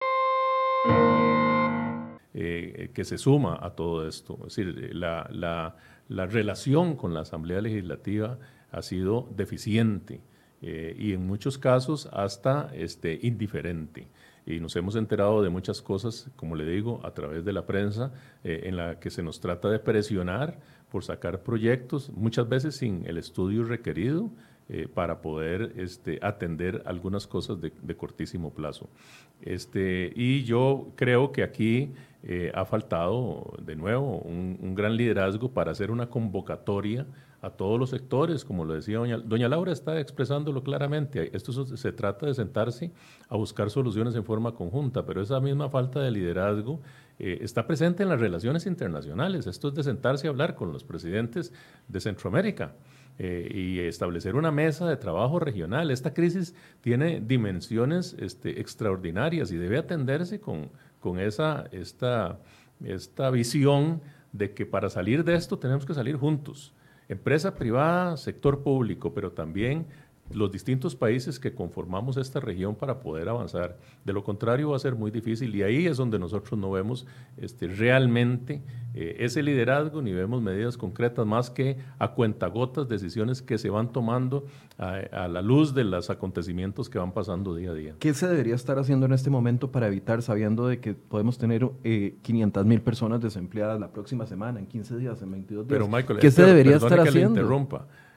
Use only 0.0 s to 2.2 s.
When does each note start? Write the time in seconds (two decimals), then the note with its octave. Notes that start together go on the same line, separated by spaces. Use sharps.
0.02 C5
0.84 G#1 A#2